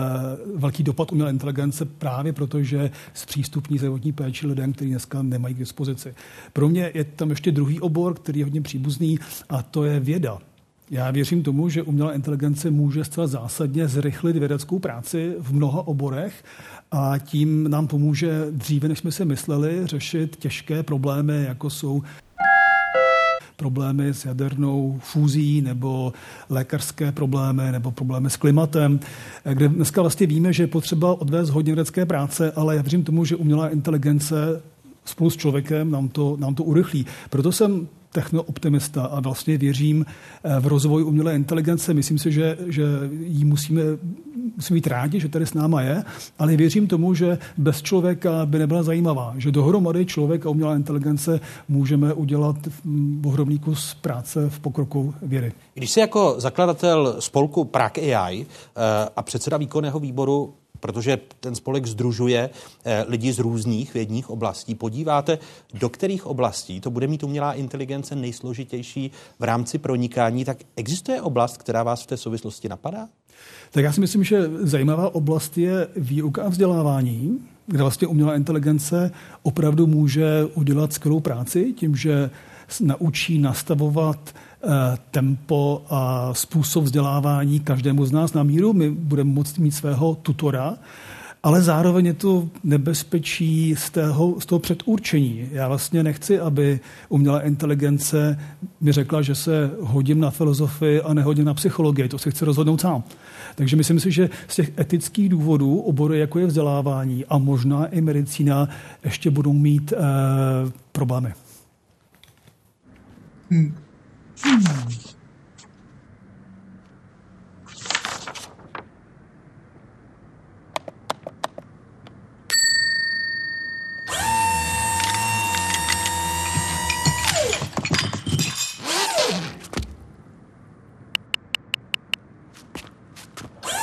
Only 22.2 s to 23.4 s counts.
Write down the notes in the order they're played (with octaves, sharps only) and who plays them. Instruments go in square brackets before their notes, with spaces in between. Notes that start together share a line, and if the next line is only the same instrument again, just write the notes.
[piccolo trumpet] F5 [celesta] G5 G#6
[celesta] C5 [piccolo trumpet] E5